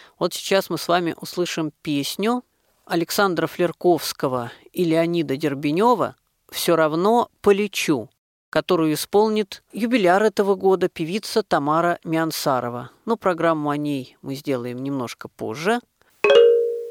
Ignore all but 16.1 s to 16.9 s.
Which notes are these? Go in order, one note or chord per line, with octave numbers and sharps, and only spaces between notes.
G#4
C#5
A#4